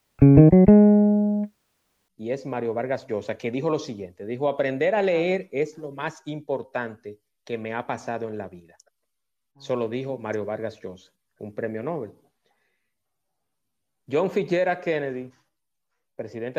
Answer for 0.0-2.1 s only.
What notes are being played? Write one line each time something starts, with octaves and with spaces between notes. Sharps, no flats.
C#3
D#3
F#3
G#3